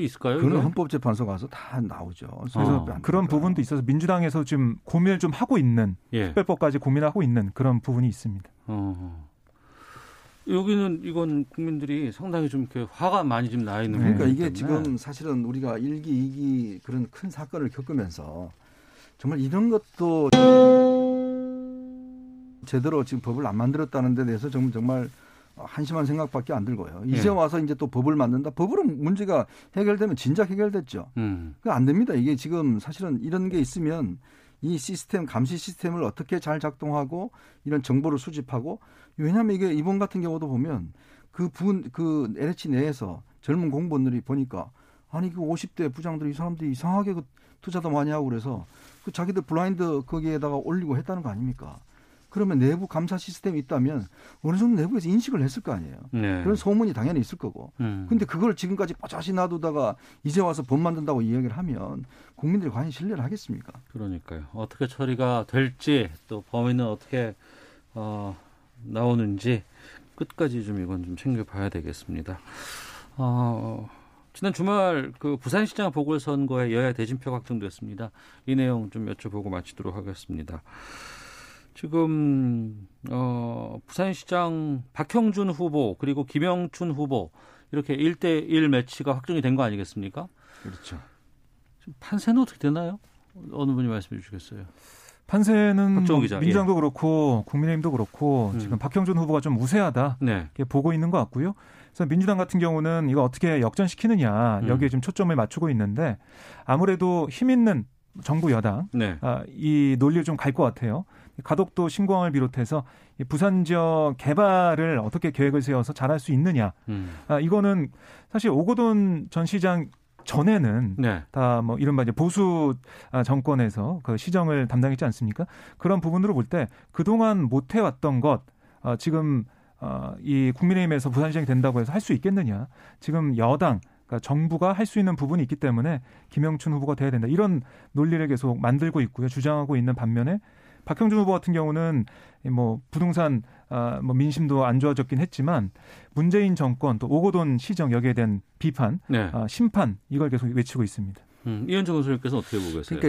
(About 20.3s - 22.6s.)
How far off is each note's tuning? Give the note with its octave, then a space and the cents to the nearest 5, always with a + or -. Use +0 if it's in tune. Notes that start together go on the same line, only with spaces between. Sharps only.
C4 -40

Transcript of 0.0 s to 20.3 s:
있을까요? 그건 헌법재판소 가서 다 나오죠. 그래서 어. 그런 부분도 있어서 민주당에서 지금 고민을 좀 하고 있는 예. 특별법까지 고민하고 있는 그런 부분이 있습니다. 어. 여기는 이건 국민들이 상당히 좀 이렇게 화가 많이 좀나 있는 그러니까 이게 지금 사실은 우리가 일기이기 그런 큰 사건을 겪으면서 정말 이런 것도